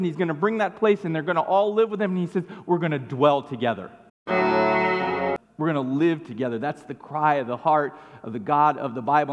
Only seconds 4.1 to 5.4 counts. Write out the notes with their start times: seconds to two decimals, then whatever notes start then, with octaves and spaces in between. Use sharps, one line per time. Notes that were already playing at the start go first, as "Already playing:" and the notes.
4.27 D2 A2 F#3
4.98 F2 C#3